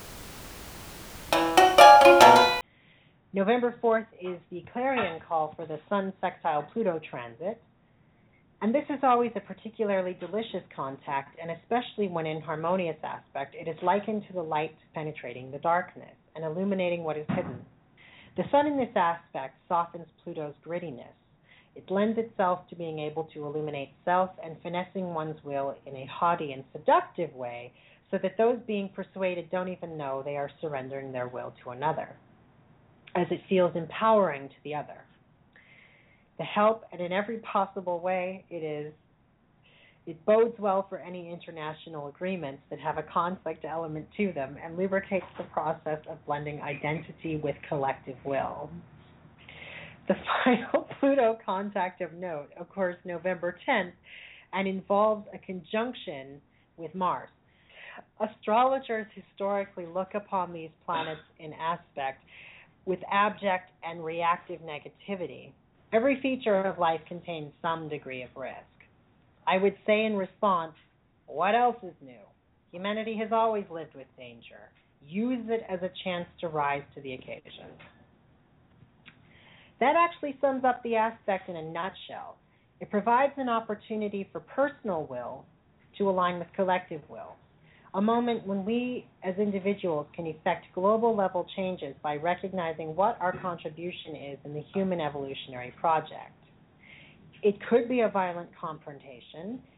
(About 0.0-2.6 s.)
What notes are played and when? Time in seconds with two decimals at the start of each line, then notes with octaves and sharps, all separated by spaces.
1.33 E3
1.57 F#4
1.78 D5 F5 G#5
2.01 C#4 F4
2.21 B2 A#3
2.36 B4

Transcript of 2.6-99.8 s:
November 4th is the clarion call for the Sun sextile Pluto transit, and this is always a particularly delicious contact, and especially when in harmonious aspect, it is likened to the light penetrating the darkness and illuminating what is hidden. The sun in this aspect softens Pluto's grittiness. It lends itself to being able to illuminate self and finessing one's will in a haughty and seductive way so that those being persuaded don't even know they are surrendering their will to another, as it feels empowering to the other the help, and in every possible way, it is. It bodes well for any international agreements that have a conflict element to them and lubricates the process of blending identity with collective will. The final Pluto contact of note occurs November 10th and involves a conjunction with Mars. Astrologers historically look upon these planets in aspect with abject and reactive negativity Every feature of life contains some degree of risk. I would say in response, what else is new? Humanity has always lived with danger. Use it as a chance to rise to the occasion. That actually sums up the aspect in a nutshell. It provides an opportunity for personal will to align with collective will a moment when we as individuals can effect global level changes by recognizing what our contribution is in the human evolutionary project. It could be a violent confrontation,